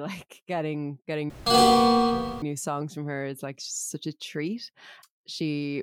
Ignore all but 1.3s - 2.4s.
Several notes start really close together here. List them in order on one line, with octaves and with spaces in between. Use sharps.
A#3 F#4 B3 G4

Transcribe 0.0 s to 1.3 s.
like getting getting